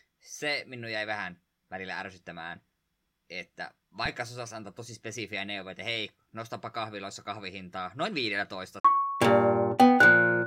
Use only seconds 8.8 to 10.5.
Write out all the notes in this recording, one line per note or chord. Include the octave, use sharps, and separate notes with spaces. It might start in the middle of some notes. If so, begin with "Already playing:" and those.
C#6
G2 A#2
B3 G5
A#2 F3 F#6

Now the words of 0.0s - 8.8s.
Se minun jäi vähän välillä ärsyttämään, että vaikka se osaisi antaa tosi spesifiä neuvoja, että hei, nostapa kahviloissa kahvihintaa, noin 15